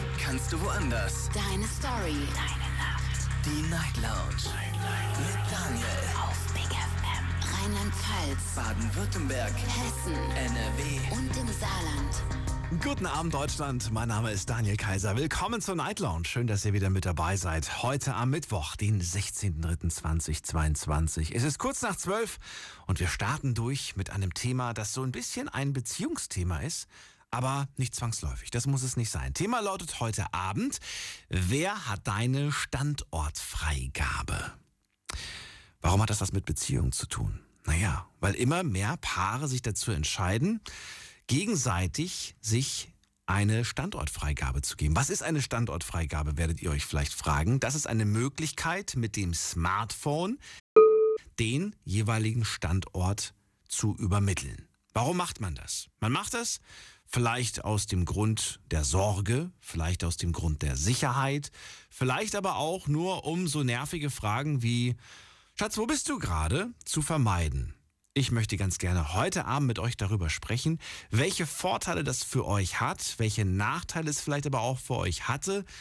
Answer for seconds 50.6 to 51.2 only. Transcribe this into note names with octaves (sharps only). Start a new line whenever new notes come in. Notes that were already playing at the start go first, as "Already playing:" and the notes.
A4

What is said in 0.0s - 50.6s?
kannst du woanders. Deine Story. Deine Nacht. Die Night Lounge. Night, Night. Mit Daniel. Auf Big FM. Rheinland-Pfalz. Baden-Württemberg. Hessen. NRW. Und im Saarland. Guten Abend, Deutschland. Mein Name ist Daniel Kaiser. Willkommen zur Night Lounge. Schön, dass ihr wieder mit dabei seid. Heute am Mittwoch, den 16.03.2022. Es ist kurz nach zwölf und wir starten durch mit einem Thema, das so ein bisschen ein Beziehungsthema ist. Aber nicht zwangsläufig. Das muss es nicht sein. Thema lautet heute Abend, wer hat deine Standortfreigabe? Warum hat das was mit Beziehungen zu tun? Naja, weil immer mehr Paare sich dazu entscheiden, gegenseitig sich eine Standortfreigabe zu geben. Was ist eine Standortfreigabe, werdet ihr euch vielleicht fragen. Das ist eine Möglichkeit, mit dem Smartphone